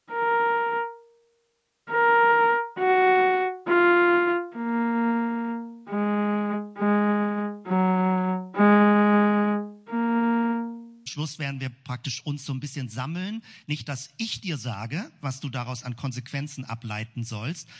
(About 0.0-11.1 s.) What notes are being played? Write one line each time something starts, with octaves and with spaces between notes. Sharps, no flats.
A#4
A#4
F#4
F4
A#3
G#3
G#3
F#3
G#3
A#3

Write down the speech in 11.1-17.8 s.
Schluss werden wir praktisch uns so ein bisschen sammeln. Nicht, dass ich dir sage, was du daraus an Konsequenzen ableiten sollst,